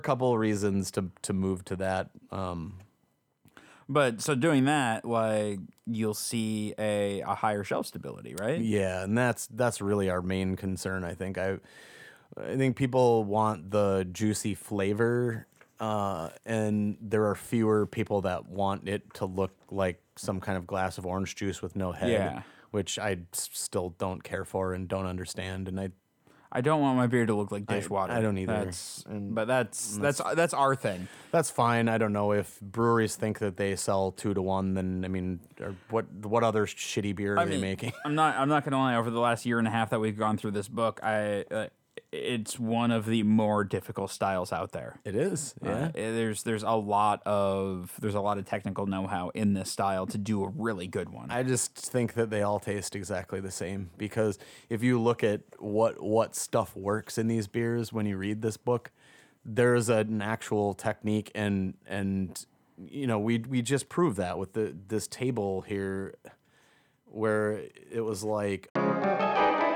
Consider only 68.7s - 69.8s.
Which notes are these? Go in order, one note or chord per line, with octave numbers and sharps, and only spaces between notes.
C#3 F3 G#3
G3 F#4
A4 D#5 E5 G#5
D#4 G4 G#4 B4 D5 G5
D4 E4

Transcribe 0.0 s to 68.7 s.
couple of reasons to to move to that. Um, But so doing that, like you'll see a, a higher shelf stability, right? yeah, and that's that's really our main concern. I think I I think people want the juicy flavor. Uh, and there are fewer people that want it to look like some kind of glass of orange juice with no head, Yeah. which I s- still don't care for and don't understand. And I I don't want my beer to look like dishwater. I don't either. That's, but that's that's that's our thing. That's fine. I don't know if breweries think that they sell two to one. Then I mean, what what other shitty beer are they making? I'm not. I'm not gonna lie. Over the last year and a half that we've gone through this book, I uh, it's one of the more difficult styles out there. It is. Uh, Yeah. there's there's a lot of there's a lot of technical know-how in this style to do a really good one. I just think that they all taste exactly the same because if you look at what what stuff works in these beers when you read this book, there's an actual technique and and you know we we just proved that with the this table here where it was like,